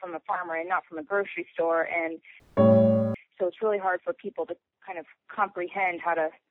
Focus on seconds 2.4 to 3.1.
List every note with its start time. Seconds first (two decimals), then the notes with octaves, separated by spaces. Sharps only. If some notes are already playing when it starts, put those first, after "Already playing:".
2.57 A2 G3 C#5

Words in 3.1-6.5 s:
so it's really hard for people to kind of comprehend how to